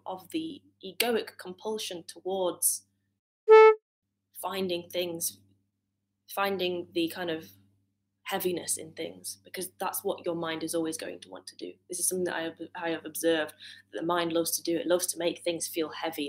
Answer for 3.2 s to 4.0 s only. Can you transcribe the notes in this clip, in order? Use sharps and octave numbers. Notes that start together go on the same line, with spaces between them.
A4